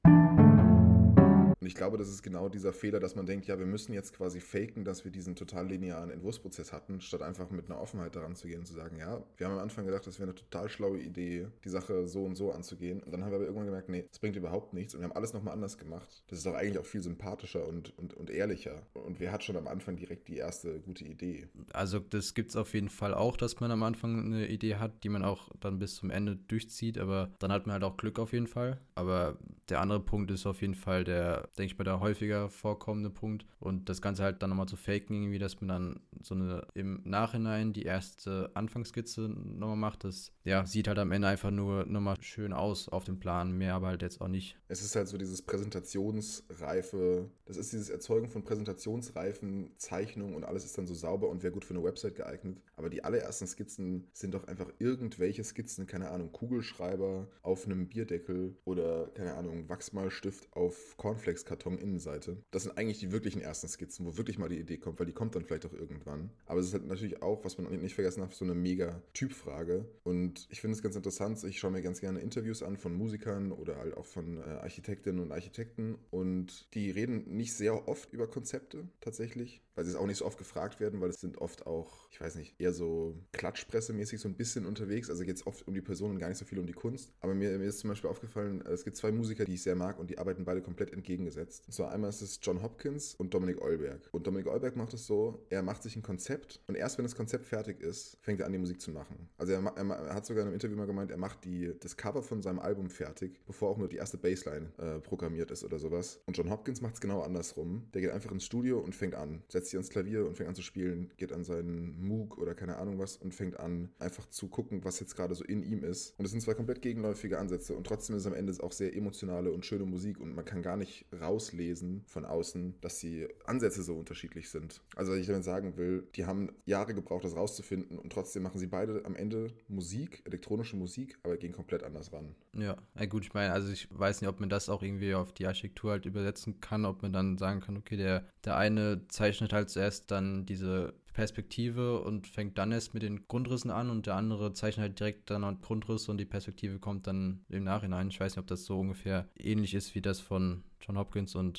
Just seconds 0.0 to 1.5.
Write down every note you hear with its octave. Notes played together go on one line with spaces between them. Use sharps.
E3 D4
G#2 D3 A3
F2 A2
D#3 F#3 G3 C#4